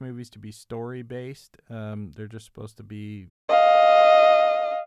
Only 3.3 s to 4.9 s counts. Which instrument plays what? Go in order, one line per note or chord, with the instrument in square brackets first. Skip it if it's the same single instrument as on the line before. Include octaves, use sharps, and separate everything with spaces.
[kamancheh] D#5 F5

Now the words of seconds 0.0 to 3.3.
movies to be story based. Um, they're just supposed to be